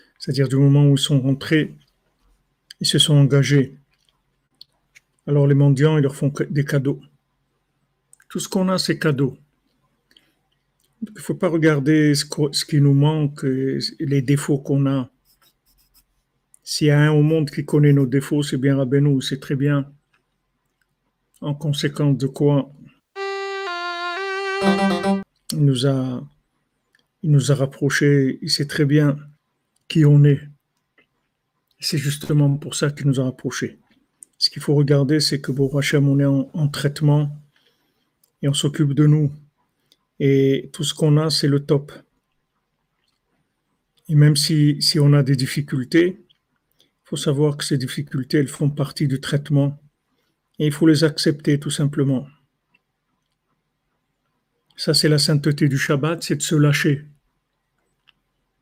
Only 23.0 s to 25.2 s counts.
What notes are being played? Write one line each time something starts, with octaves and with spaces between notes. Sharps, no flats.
G4
F4
G4
G3
F3
G3
F3
G3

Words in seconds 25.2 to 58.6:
il nous a, il nous a rapprochés, il sait très bien qui on est. C'est justement pour ça qu'il nous a rapprochés. Ce qu'il faut regarder, c'est que pour Hachem, on est en, traitement et on s'occupe de nous. Et tout ce qu'on a, c'est le top. Et même si, si on a des difficultés, il faut savoir que ces difficultés, elles font partie du traitement. Et il faut les accepter tout simplement. Ça, c'est la sainteté du Shabbat, c'est de se lâcher.